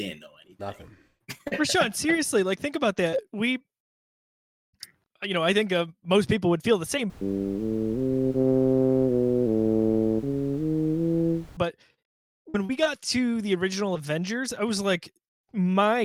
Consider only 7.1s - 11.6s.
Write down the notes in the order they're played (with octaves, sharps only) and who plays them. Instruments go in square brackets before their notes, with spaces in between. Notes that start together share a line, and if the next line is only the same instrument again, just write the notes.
[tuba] G2
A2
C3
C3
B2
A2
C#3
D#3
E3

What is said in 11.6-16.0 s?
But when we got to the original Avengers, I was like, my